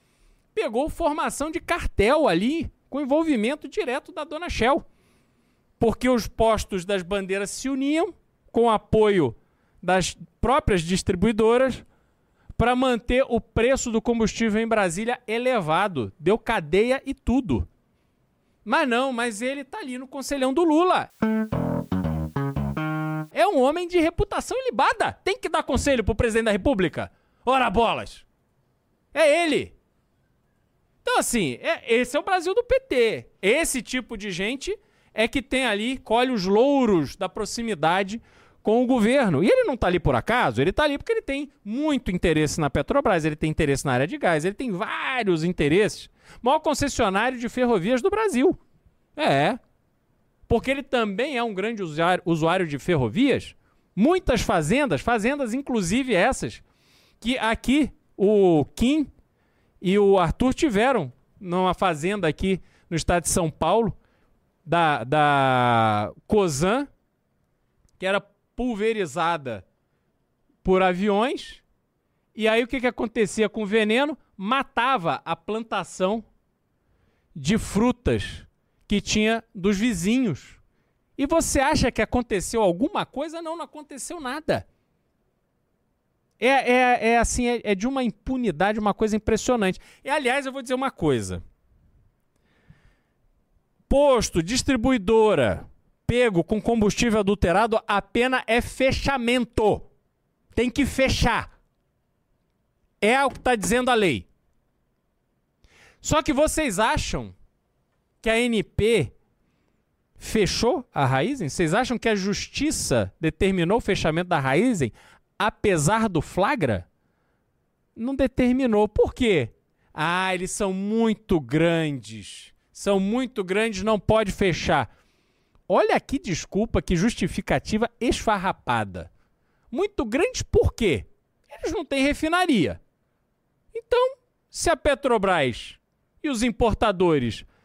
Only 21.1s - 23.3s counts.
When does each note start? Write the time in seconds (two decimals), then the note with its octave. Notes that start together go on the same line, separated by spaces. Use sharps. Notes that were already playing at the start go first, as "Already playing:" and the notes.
21.22 A3
21.52 E1
21.92 F#2
22.04 D#2
22.36 C#3
22.56 C#2
22.77 D#3